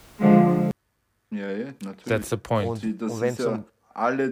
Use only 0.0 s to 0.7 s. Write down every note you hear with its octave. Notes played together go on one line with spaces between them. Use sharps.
D3 F3 G#3